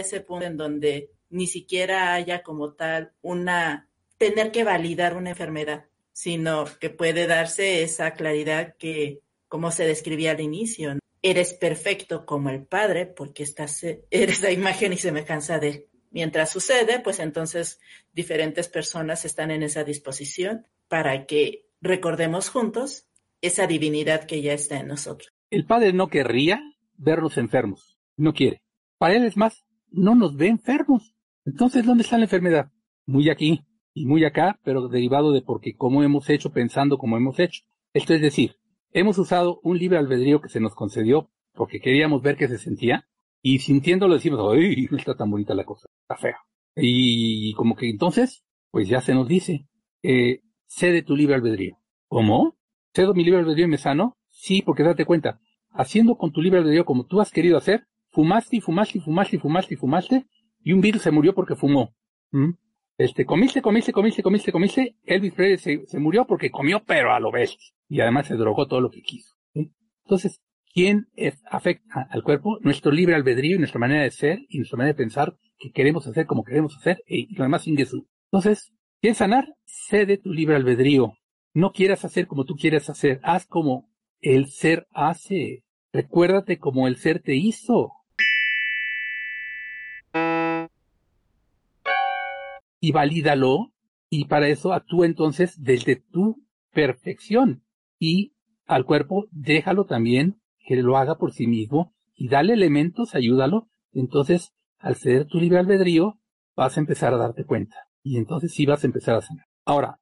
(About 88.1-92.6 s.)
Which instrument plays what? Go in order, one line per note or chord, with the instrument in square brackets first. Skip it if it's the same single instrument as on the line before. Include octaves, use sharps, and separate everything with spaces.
[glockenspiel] A6 B6 C#7 D7 E7 F#7
[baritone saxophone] E3
[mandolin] C#5 F#5 G5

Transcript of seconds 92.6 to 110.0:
y valídalo y para eso actúa entonces desde tu perfección y al cuerpo déjalo también que lo haga por sí mismo y dale elementos, ayúdalo. Entonces, al ceder tu libre albedrío, vas a empezar a darte cuenta y entonces sí vas a empezar a sanar. Ahora,